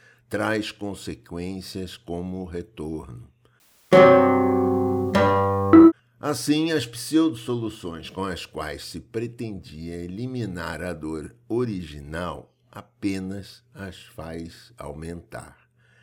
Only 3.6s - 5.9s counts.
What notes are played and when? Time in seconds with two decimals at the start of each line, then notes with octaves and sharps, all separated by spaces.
3.93 G2 C3 F#3
5.15 G2
5.73 E4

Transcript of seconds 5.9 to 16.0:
Assim, as pseudo-soluções com as quais se pretendia eliminar a dor original apenas as faz aumentar.